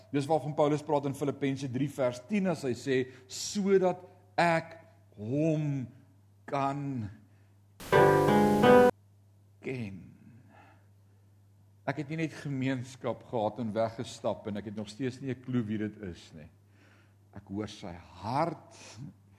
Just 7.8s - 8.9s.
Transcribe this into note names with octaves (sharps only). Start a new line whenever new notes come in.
G2 D3 F3 G3
G#3
G#2 G3 B3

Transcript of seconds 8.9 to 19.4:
ken. Ek het nie net gemeenskap gehad en weggestap en ek het nog steeds nie 'n klou wie dit is nie. Ek hoor sy hart,